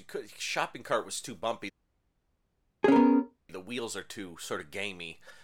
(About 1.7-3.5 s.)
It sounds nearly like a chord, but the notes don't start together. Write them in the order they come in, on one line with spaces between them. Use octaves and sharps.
G#4 C#4 A#4 B3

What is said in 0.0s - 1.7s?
You could shopping cart was too bumpy.